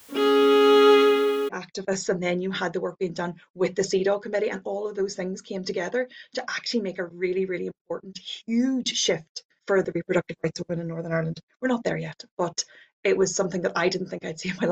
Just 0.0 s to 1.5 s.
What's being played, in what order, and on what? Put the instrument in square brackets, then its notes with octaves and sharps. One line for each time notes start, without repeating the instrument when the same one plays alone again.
[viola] C#4 G#4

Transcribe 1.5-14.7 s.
activists, and then you had the work being done with the CEDAW committee, and all of those things came together to actually make a really, really important, huge shift for the reproductive rights of women in Northern Ireland. We're not there yet, but it was something that I didn't think I'd see in my